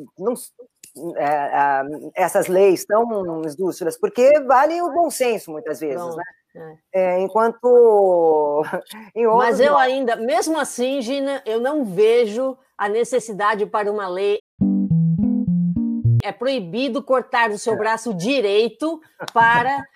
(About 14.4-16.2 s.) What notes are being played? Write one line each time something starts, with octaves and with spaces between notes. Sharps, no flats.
G3 B3 D4
E3
G#3 B3
F3
A#3 D4
A#2